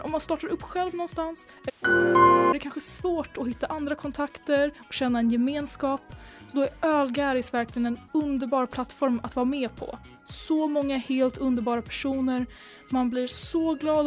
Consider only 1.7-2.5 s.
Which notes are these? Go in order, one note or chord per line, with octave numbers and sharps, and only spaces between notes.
A#2 G3 C4 F4 F#6
C6